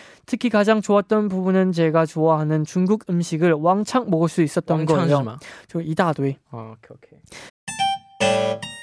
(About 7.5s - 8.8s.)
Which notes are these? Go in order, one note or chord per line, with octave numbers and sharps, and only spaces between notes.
A5
G5
A2 G3 D4 A5
A#5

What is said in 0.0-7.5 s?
특히 가장 좋았던 부분은 제가 좋아하는 중국 음식을 왕창 먹을 수 있었던 거예요. 저 이다도이. 아, 오케이, 오케이.